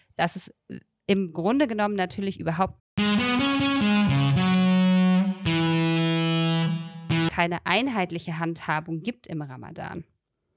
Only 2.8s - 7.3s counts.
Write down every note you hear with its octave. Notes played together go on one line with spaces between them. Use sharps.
G#3
B3
C#4
C#4
G#3
C#3
F#3
E3
E3